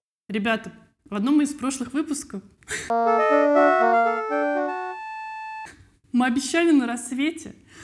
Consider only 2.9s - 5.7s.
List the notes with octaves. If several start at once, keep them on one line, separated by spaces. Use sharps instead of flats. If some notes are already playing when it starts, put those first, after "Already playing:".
Already playing: A#3
A4
D#5
D4
F#4 E5
A#3
F5
A4
D4 G5
F#4
A5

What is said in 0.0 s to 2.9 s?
Ребята, в одном из прошлых выпусков